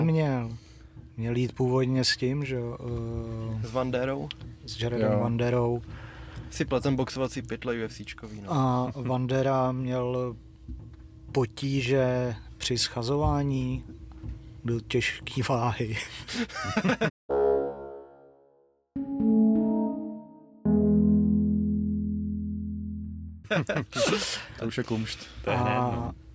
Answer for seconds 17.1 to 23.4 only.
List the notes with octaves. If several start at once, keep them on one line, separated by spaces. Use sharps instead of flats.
C#2
C#4
A3
D#4
E2 G#3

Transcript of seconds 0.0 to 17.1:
Neměl. Měl jít původně s tím, že jo, uh, S Vanderou. s Jaredem Jo. Vanderou Si pletem boxovací pytle UFCčkový, no. a Vandera měl potíže při schazování do těžké váhy.